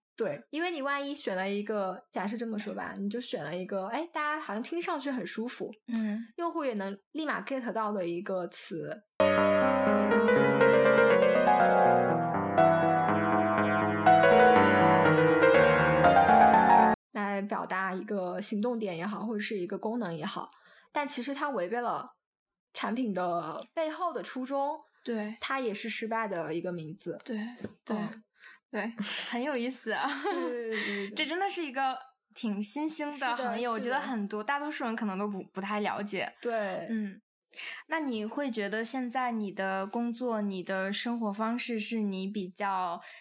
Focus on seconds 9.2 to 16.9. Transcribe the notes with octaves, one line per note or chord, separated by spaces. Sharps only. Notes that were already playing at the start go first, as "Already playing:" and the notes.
Already playing: G2 C#5 D#5
G2
C4
G#3
A3 A#4
B4
C#3
B4
A3 A#4 C5
C5 D5
A3 C5 D5
A#4 C5
F#3 B4 C#5
C5 D5
B3 C#5 D#5
F#5 G#5
F#3 F5 G5
B2
E3
G2
E3 E5 F#5
E3
G#2
G#2
G#2
G#2
E3 E5 F#5
B4 C#5
A3 A#4
B4
G2
E3
D#3 A#4
B4
D#3
A#4 C5
D#2 B4 C#5
D#2
F#2 D#5 F5
F5 G5
A3 F#5 G#5
F#5 G#5
F#3 G5 A5
G#5 A#5
A3